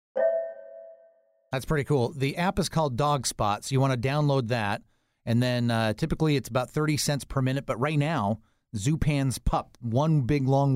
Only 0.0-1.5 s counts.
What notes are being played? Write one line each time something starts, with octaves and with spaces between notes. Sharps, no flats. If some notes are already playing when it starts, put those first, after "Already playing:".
C5 C#5 D#5 E5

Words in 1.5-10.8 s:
That's pretty cool. The app is called Dog Spot, so you want to download that. And then uh, typically it's about 30 cents per minute, but right now, Zupan's Pup, one big long